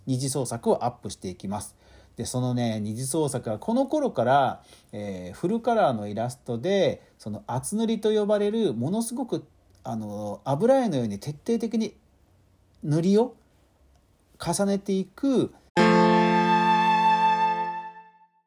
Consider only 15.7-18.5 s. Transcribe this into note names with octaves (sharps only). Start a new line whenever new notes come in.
F3 A3 A5